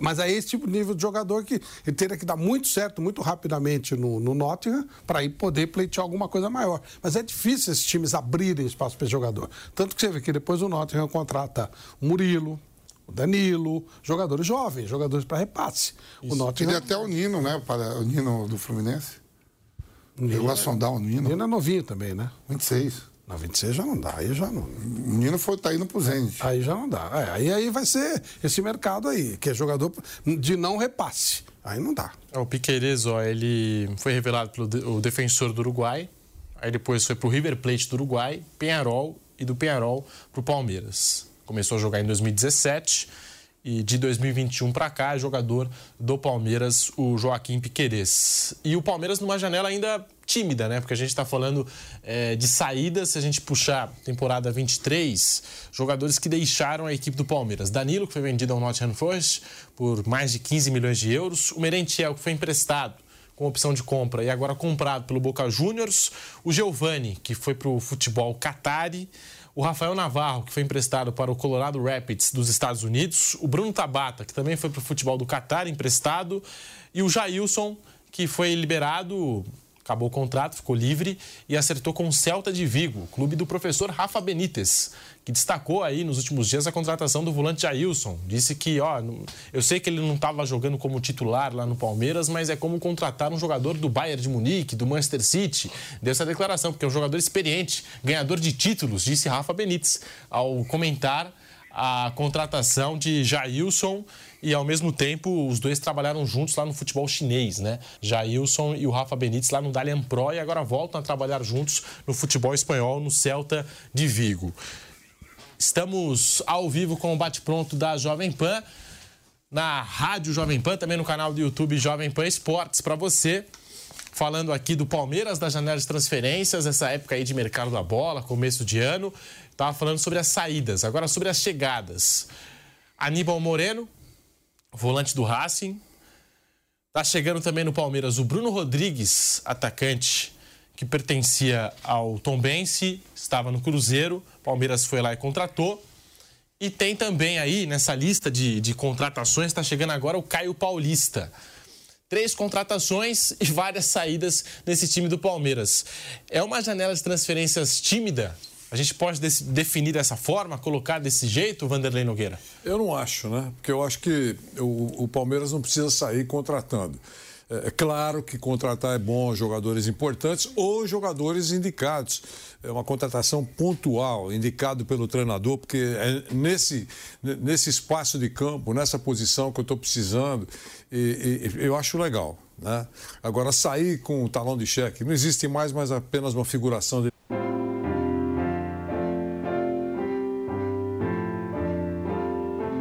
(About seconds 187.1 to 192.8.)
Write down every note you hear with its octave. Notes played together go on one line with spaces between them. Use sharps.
A2 G3 C4 F4 C5
F2 C3 G3 D4 F4
F2 D3 F3 C4 F4
F3 A3 C4 F4 D5
C3 A3 C4 F4 D5
G3 C4 G4
G2 G3 C4 G4
A2 F3 A3
F2 F3 D4 A4 D5
G3 C4 F4 A4
C3 A3 C4 A4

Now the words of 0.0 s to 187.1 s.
Mas é esse tipo de nível de jogador que ele teria que dar muito certo, muito rapidamente no, no Nottingham, para ir poder pleitear alguma coisa maior. Mas é difícil esses times abrirem espaço para esse jogador. Tanto que você vê que depois o Nottingham contrata o Murilo, o Danilo, jogadores jovens, jogadores para repasse. O Ele Nottingham. até o Nino, né? Para, o Nino do Fluminense. Chegou a sondar o Nino. Nino é novinho também, né? 26. Na 26 já não dá, aí já não. O Nino foi, tá indo pro Zenit. Aí já não dá. É, aí, aí vai ser esse mercado aí, que é jogador de não repasse. Aí não dá. O Piqueires, ó, ele foi revelado pelo de- o defensor do Uruguai, aí depois foi pro River Plate do Uruguai, Penharol e do Penharol pro Palmeiras. Começou a jogar em 2017 e de 2021 para cá é jogador do Palmeiras, o Joaquim Piqueires. E o Palmeiras numa janela ainda tímida, né? Porque a gente está falando é, de saídas, se a gente puxar temporada 23, jogadores que deixaram a equipe do Palmeiras. Danilo, que foi vendido ao Nottingham Forest por mais de 15 milhões de euros. O Merentiel, que foi emprestado com opção de compra e agora comprado pelo Boca Juniors. O Giovani, que foi para o futebol Qatari. O Rafael Navarro, que foi emprestado para o Colorado Rapids dos Estados Unidos. O Bruno Tabata, que também foi para o futebol do Qatar, emprestado. E o Jailson, que foi liberado acabou o contrato, ficou livre e acertou com o Celta de Vigo, clube do professor Rafa Benítez, que destacou aí nos últimos dias a contratação do volante Jailson. Disse que, ó, eu sei que ele não estava jogando como titular lá no Palmeiras, mas é como contratar um jogador do Bayern de Munique, do Manchester City. Deu essa declaração, porque é um jogador experiente, ganhador de títulos, disse Rafa Benítez, ao comentar a contratação de Jailson e ao mesmo tempo os dois trabalharam juntos lá no futebol chinês, né? Jailson e o Rafa Benítez lá no Dalian Pro e agora voltam a trabalhar juntos no futebol espanhol no Celta de Vigo. Estamos ao vivo com o bate-pronto da Jovem Pan na Rádio Jovem Pan, também no canal do YouTube Jovem Pan Esportes para você. Falando aqui do Palmeiras, da janela de transferências, essa época aí de mercado da bola, começo de ano. Tava falando sobre as saídas, agora sobre as chegadas. Aníbal Moreno, volante do Racing. Tá chegando também no Palmeiras o Bruno Rodrigues, atacante que pertencia ao Tombense, estava no Cruzeiro. Palmeiras foi lá e contratou. E tem também aí nessa lista de, de contratações, está chegando agora o Caio Paulista. Três contratações e várias saídas nesse time do Palmeiras. É uma janela de transferências tímida? A gente pode definir dessa forma, colocar desse jeito, Vanderlei Nogueira? Eu não acho, né? Porque eu acho que o, o Palmeiras não precisa sair contratando. É, é claro que contratar é bom jogadores importantes ou jogadores indicados. É uma contratação pontual, indicado pelo treinador, porque é nesse, nesse espaço de campo, nessa posição que eu estou precisando, e, e- eu acho legal. Né? Agora, sair com o talão de cheque, não existe mais, mas apenas uma figuração de